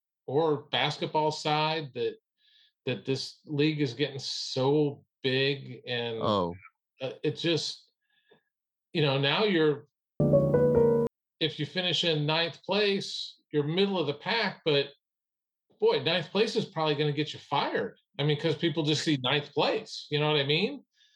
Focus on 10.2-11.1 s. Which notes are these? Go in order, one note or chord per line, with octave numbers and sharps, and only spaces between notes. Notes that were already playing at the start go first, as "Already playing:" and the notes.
Already playing: D#2 D3 F3 G#3 B3 D5
C#5
B4
A#4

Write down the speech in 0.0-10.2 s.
or basketball side that that this league is getting so big and Oh. uh, it just you know now you're